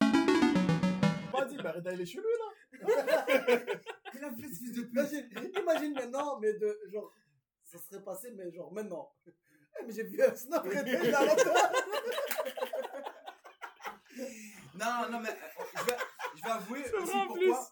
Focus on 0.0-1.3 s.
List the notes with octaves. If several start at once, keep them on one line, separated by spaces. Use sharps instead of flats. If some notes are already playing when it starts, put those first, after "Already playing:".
A3 C#4
C#4 E4
D4 F#4
E4
B3 D4
F#3
E3
F#3
E3 G3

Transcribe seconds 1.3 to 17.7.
on m'a dit, bah, Reda, il est chez lui, là. Il a fait ce fils de pute. Imagine, maintenant, mais de, genre, ça serait passé, mais genre maintenant. Eh, mais j'ai vu un snap. Non, non, mais euh, je vais, je vais avouer aussi pourquoi, plus.